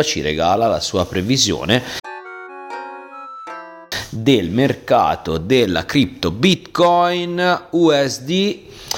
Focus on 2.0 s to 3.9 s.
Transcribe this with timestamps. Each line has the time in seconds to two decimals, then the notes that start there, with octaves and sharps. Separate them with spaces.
2.04 F#4 G4 D5 G#5 A5
2.25 A#4 F#5
2.48 C#4 G#5
2.70 C4 A#4
3.11 E6
3.47 F3 E4 G4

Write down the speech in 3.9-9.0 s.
del mercato della cripto Bitcoin USD